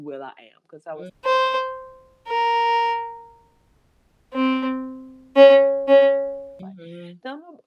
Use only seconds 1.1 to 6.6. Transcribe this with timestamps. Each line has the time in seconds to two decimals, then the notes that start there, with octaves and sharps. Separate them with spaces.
1.25 C5
2.28 A#4
4.33 C4
5.36 C#4
5.88 C#4